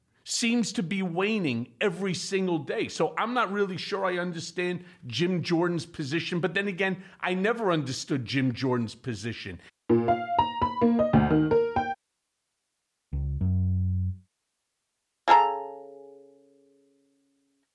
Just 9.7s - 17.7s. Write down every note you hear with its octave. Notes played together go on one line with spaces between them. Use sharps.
A#2
F5
A#5
B5
A#3
D#5
D2
D#3
A#4
G5
C#2
F#2
C#3 G#4 A4 A#5